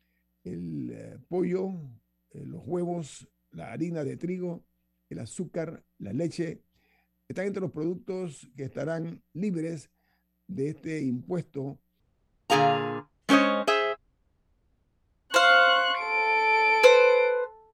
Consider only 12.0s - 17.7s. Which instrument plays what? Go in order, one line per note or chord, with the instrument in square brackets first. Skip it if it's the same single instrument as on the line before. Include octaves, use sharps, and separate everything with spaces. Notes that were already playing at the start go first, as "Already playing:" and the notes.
[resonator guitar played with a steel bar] A#2 D3 G#4 F5 A#5
G#3 C#4 C5 C#5 D#5
G#4 C5 E5
[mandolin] C5 F5 [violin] C#6 F#6
[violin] A4 D7
[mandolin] B4 C5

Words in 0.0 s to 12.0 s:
El eh, pollo, eh, los huevos, la harina de trigo, el azúcar, la leche, están entre los productos que estarán libres de este impuesto